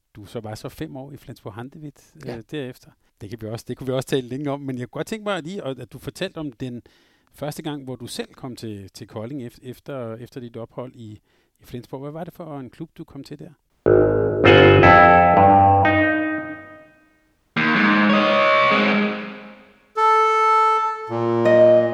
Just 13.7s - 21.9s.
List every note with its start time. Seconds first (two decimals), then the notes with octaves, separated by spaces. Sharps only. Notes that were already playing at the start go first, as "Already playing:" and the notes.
13.86 G#1
14.44 G1 C4 F4 C5 F#5 G#5
14.83 F2 E4 A4
15.37 G2
15.85 D#4
17.57 D#2
17.76 G#2
18.09 C#5 D#5
18.71 G#3 C4
19.97 A4
21.09 A#2
21.45 D#5